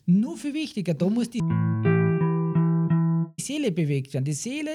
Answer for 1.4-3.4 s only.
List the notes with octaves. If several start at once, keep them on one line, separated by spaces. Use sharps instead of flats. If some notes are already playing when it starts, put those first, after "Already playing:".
Already playing: E3
A2
E3 G4
E3
E3
E3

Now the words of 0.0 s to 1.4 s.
nur viel wichtiger. Da muss die